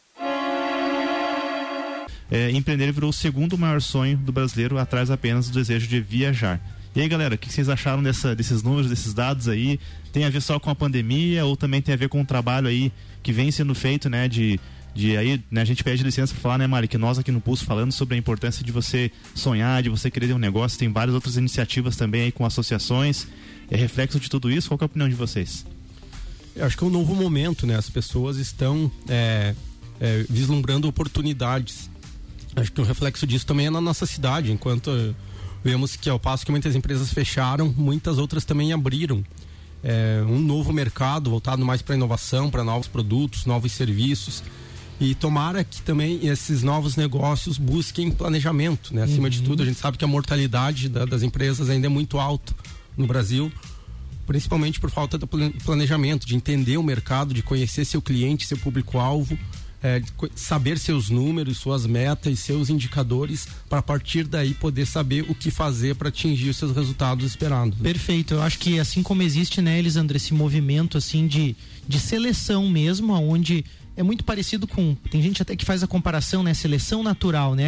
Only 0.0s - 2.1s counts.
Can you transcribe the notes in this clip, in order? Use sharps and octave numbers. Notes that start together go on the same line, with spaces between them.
C#4 D4 F4 E5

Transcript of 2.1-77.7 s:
eh, empreender virou o segundo maior sonho do brasileiro, atrás apenas do desejo de viajar. E aí, galera, o que vocês acharam dessa, desses números, desses dados aí? Tem a ver só com a pandemia ou também tem a ver com o trabalho aí que vem sendo feito, né, de de aí, né, a gente pede licença para falar, né, Mari, que nós aqui no Pulso falando sobre a importância de você sonhar, de você querer ter um negócio, tem várias outras iniciativas também aí com associações. É reflexo de tudo isso? Qual é a opinião de vocês? Eu acho que é um novo momento, né? As pessoas estão é, é, vislumbrando oportunidades. Acho que um reflexo disso também é na nossa cidade, enquanto vemos que ao passo que muitas empresas fecharam, muitas outras também abriram. É, um novo mercado voltado mais para inovação, para novos produtos, novos serviços. E tomara que também esses novos negócios busquem planejamento, né? Acima de tudo, a gente sabe que a mortalidade da- das empresas ainda é muito alta no Brasil principalmente por falta de plan- planejamento, de entender o mercado, de conhecer seu cliente, seu público-alvo, é, saber seus números, suas metas, seus indicadores, para a partir daí poder saber o que fazer para atingir os seus resultados esperados. né? Perfeito. Eu acho que assim como existe, né, Elisandro, esse movimento assim de, de seleção mesmo, aonde é muito parecido com. Tem gente até que faz a comparação, né? Seleção natural, né?